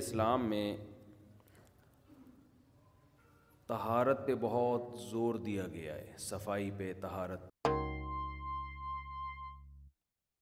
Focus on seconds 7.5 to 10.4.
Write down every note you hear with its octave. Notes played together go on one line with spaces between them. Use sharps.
C#2 D#3 F#3 C6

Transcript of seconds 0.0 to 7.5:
اسلام میں تہارت پہ بہت زور دیا گیا ہے صفائی پہ تہارت